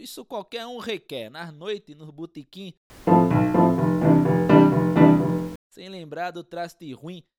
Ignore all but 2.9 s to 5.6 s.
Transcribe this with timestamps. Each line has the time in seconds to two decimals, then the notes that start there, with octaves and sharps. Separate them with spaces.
3.07 A2 F3 A3 C4
3.31 B1
3.54 A2 F3 A3 C4
3.78 F1
4.01 E2 C3 G3 D4
4.25 F1
4.49 E2 C3 G3 D4
4.72 F1
4.96 E2 C3 G3 D4
5.20 F1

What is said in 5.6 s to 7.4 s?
sem lembrar do traste ruim,